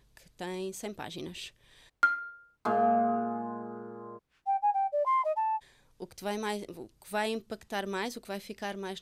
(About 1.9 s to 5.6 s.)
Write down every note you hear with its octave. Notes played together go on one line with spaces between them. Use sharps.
F6
A#2 G#3
G5
G#5
G5
D5
C6
D#5
A5